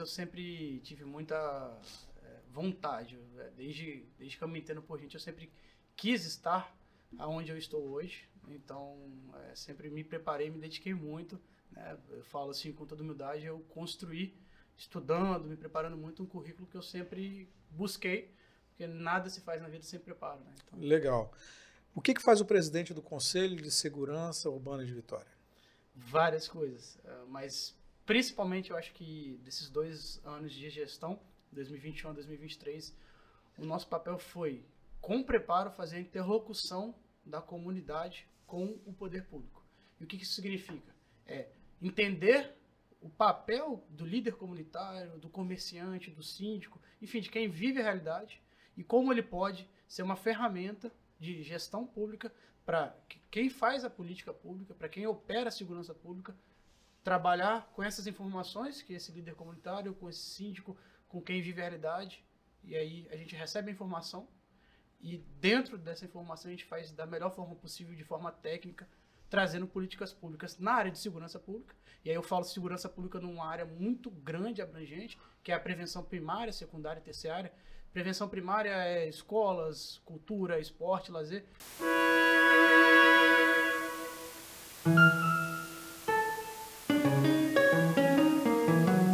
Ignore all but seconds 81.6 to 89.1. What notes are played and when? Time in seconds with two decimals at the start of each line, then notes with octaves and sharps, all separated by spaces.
81.81 E4 B4 C#5
84.85 E3
84.97 F6
85.22 E6
86.08 A4
86.90 D4
87.05 C#3
87.24 D#4
87.56 C#5
87.72 E3
87.97 C#4
88.18 D#4
88.45 A#3
88.68 E3
88.87 F#3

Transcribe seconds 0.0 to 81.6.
sempre tive muita é, vontade, é, desde, desde que eu me entendo por gente, eu sempre quis estar aonde eu estou hoje. Então, é, sempre me preparei, me dediquei muito. Né? Eu falo assim com toda humildade, eu construí, estudando, me preparando muito, um currículo que eu sempre busquei, porque nada se faz na vida sem preparo. Né? Então, Legal. O que, que faz o presidente do Conselho de Segurança Urbana de Vitória? Várias coisas, mas principalmente eu acho que desses dois anos de gestão, 2021 a 2023, o nosso papel foi, com preparo, fazer a interlocução da comunidade com o poder público. E o que isso significa? É entender o papel do líder comunitário, do comerciante, do síndico, enfim, de quem vive a realidade e como ele pode ser uma ferramenta de gestão pública para quem faz a política pública, para quem opera a segurança pública, trabalhar com essas informações que esse líder comunitário, com esse síndico, com quem vive a realidade, e aí a gente recebe a informação e dentro dessa informação a gente faz da melhor forma possível, de forma técnica, trazendo políticas públicas na área de segurança pública. E aí eu falo segurança pública numa área muito grande, abrangente, que é a prevenção primária, secundária e terciária. Prevenção primária é escolas, cultura, esporte, lazer.